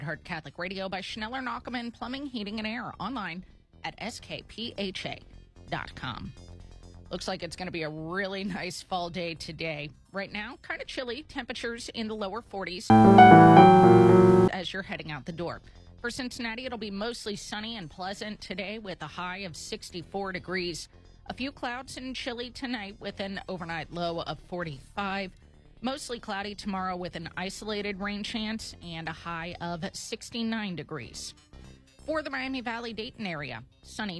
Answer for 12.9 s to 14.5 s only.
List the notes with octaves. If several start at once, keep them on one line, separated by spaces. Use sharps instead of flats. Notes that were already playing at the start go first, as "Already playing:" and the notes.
Already playing: A2 G5
G3
F#5
E3
F#3 G5
A#2
F#3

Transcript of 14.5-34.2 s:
as you're heading out the door. For Cincinnati, it'll be mostly sunny and pleasant today with a high of 64 degrees. A few clouds and chilly tonight with an overnight low of 45. Mostly cloudy tomorrow with an isolated rain chance and a high of 69 degrees. For the Miami Valley Dayton area, sunny